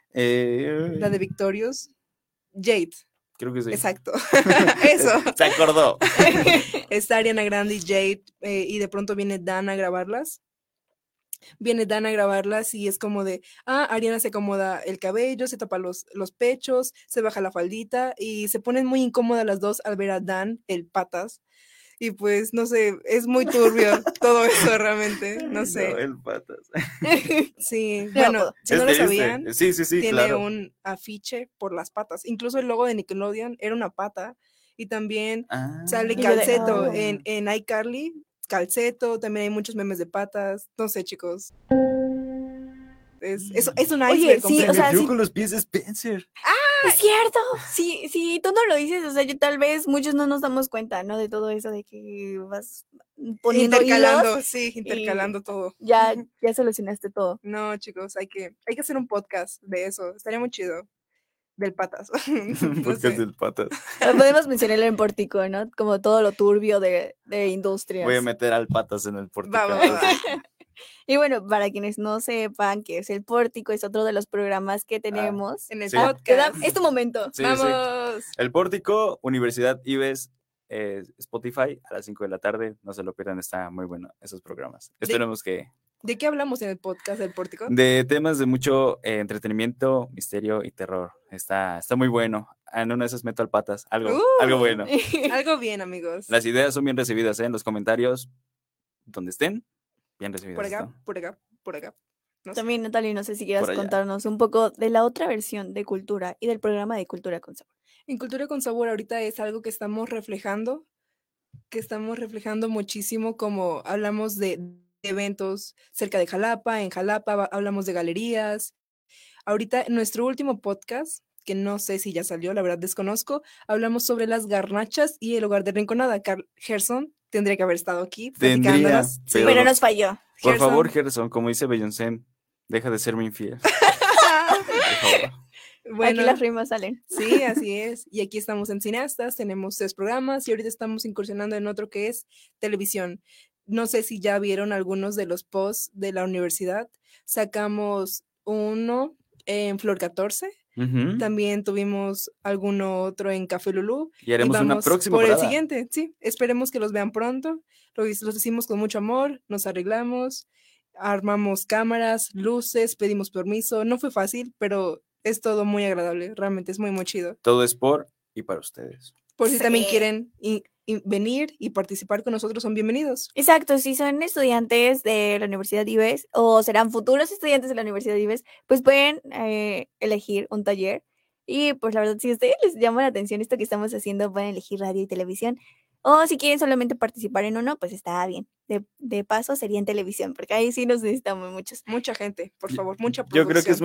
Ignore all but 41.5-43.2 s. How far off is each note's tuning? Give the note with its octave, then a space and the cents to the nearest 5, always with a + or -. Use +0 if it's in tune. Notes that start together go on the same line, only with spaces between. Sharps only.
C4 +0